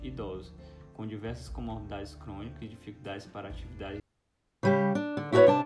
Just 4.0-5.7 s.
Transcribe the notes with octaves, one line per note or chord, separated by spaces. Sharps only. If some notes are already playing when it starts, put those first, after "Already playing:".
C#3 G3 G4
D4
D3
E4 F#4 G#4 A#4 B4 C#5
C3 D4 A5